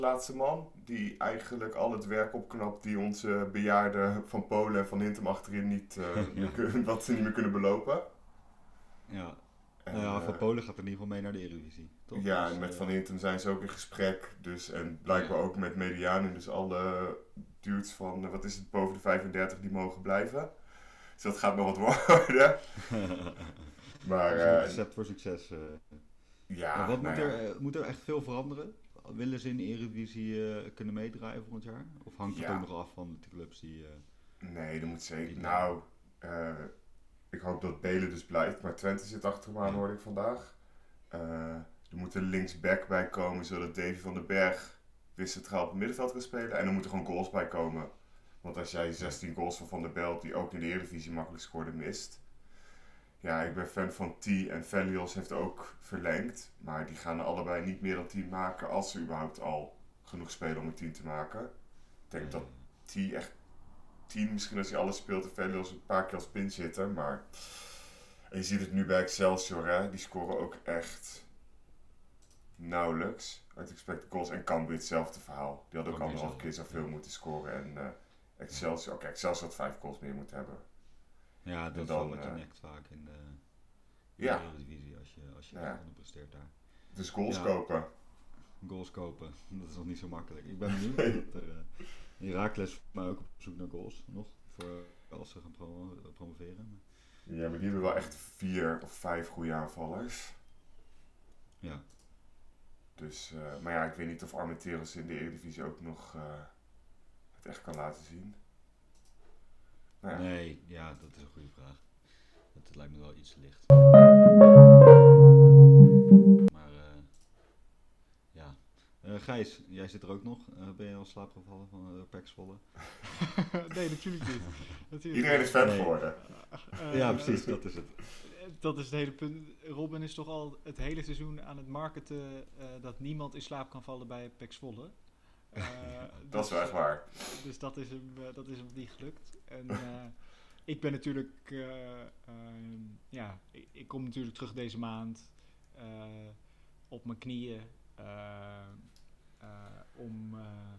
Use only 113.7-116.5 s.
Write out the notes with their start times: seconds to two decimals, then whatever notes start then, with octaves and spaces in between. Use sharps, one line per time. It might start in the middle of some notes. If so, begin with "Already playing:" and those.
Already playing: C#3 C#5
113.94 G#3 D#5
114.26 G#3
114.41 C#5
114.56 C#3
114.81 C5
114.87 C#3 A#4
115.18 C#3
115.49 C#3
115.80 G3
116.11 G3